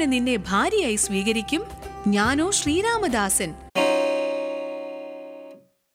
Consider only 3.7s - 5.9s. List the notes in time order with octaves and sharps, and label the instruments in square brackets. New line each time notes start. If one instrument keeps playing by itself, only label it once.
[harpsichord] F#3 C#4 D#4 F4 C5